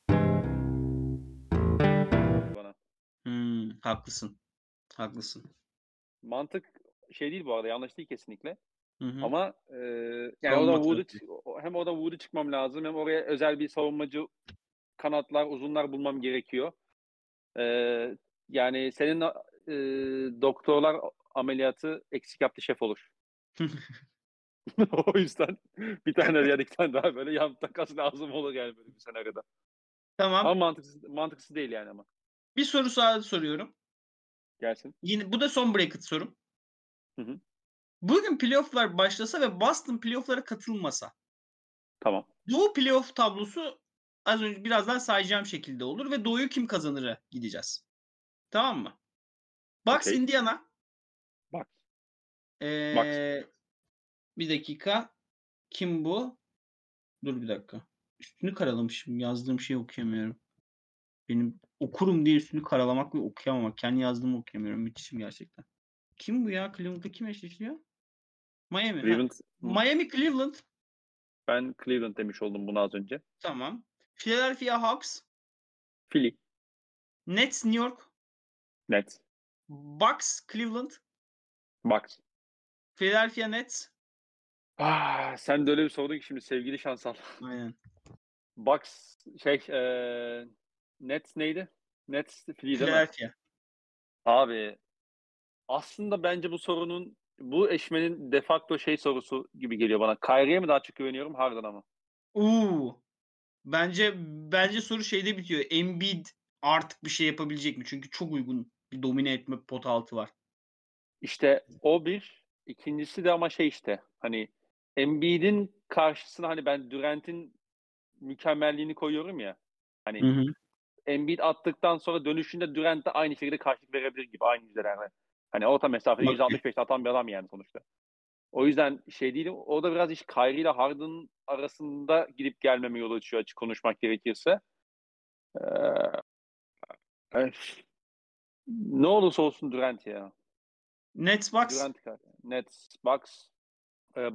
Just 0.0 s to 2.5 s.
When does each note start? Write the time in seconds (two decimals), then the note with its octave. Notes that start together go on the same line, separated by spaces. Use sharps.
0.09 G2 C3 E3 G#3
0.43 C2
1.52 A1 E2
1.80 D3 G3
2.12 C2 G2 A#2 E3